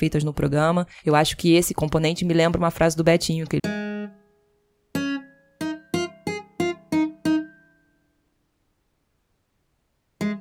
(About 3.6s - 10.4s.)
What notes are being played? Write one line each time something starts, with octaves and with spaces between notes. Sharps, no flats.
G#3
C#4
D#4
F4
G#4
F4
D#4
D#4
G#3